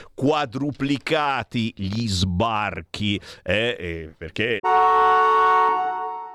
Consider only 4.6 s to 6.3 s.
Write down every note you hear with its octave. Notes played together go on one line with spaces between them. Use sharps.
F#4 A4 F#5 A#5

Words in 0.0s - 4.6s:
quadruplicati gli sbarchi, eh, eh, perché